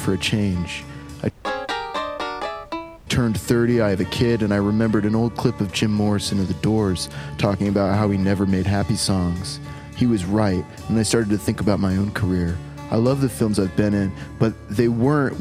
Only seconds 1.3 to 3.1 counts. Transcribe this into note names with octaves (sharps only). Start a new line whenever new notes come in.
C4 C#4 G#4 C#5
G4 G#4 A#4 A#5
D4 C5 D5 D#5
D4 F#4 A#4
G#4 D5 E5
E4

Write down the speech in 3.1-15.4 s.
turned 30, I have a kid, and I remembered an old clip of Jim Morrison of the Doors talking about how he never made happy songs. He was right, and I started to think about my own career. I love the films I've been in, but they weren't